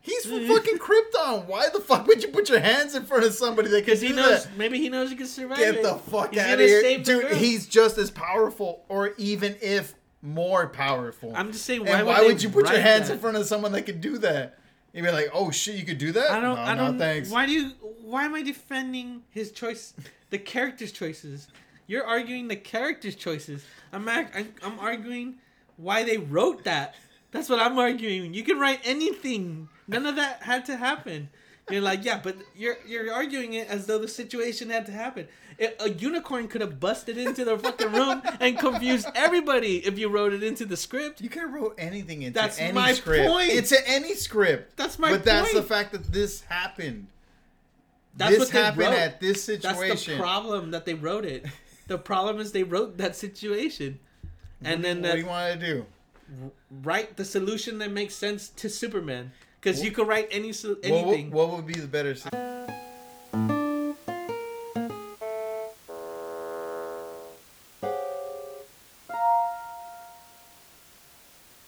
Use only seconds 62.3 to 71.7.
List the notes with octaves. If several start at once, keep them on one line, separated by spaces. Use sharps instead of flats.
B3
G#5
A2
D4
F4
A#4
A#3
G#4
A3
E2
G4 G#4 C5 C#5 F5 F#5
F5 A#5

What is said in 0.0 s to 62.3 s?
He's from fucking Krypton. Why the fuck would you put your hands in front of somebody that can do he knows. that? Maybe he knows he can survive. Get it. the fuck He's out of here, dude. He's just as powerful, or even if more powerful. I'm just saying. Why, would, why would you put your hands that? in front of someone that can do that? You'd be like, "Oh shit, you could do that." I don't. No, I no, don't. thanks. Why do you? Why am I defending his choice? The character's choices. You're arguing the character's choices. I'm, I'm arguing why they wrote that. That's what I'm arguing. You can write anything. None of that had to happen. You're like, yeah, but you're you're arguing it as though the situation had to happen. It, a unicorn could have busted into the fucking room and confused everybody if you wrote it into the script. You could have wrote anything into. That's any my script. point. It's in any script. That's my point. But that's the fact that this happened. That's this what they happened wrote. at this situation. That's the problem that they wrote it. The problem is they wrote that situation, and then what that do you want to do? Write the solution that makes sense to Superman. Because you could write any so- What, anything. what, what would be the better? Solution?